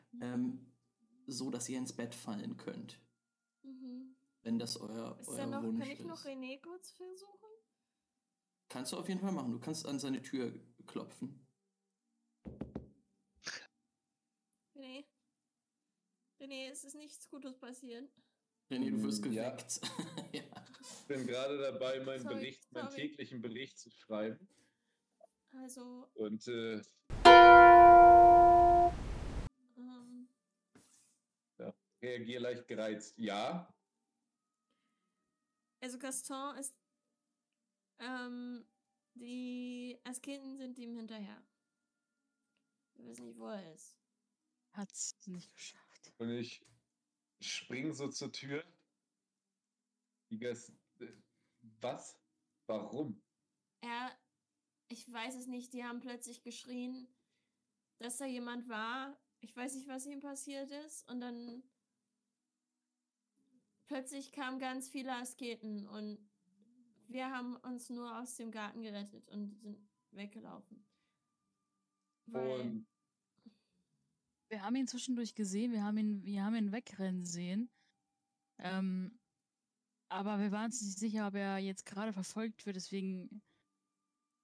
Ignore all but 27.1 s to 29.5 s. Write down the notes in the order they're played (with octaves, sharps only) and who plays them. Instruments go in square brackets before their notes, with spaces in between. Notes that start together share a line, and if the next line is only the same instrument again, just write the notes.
[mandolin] F4 A#4 B4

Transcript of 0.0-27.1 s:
ähm, so dass ihr ins Bett fallen könnt, Mhm. wenn das euer, Ist euer noch, Wunsch kann ich ist. noch René kurz versuchen? Kannst du auf jeden Fall machen. Du kannst an seine Tür klopfen. René? René, es ist nichts Gutes passiert. René, du wirst ja. geweckt. ja. Ich bin gerade dabei, meinen Sorry, Bericht, meinen sorry. täglichen Bericht zu schreiben. Also, Und äh,